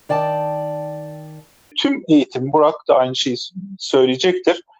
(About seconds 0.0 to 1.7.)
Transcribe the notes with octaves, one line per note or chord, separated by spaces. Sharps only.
D#3 D5 G5 A5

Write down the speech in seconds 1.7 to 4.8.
tüm eğitim, Burak da aynı şeyi söyleyecektir.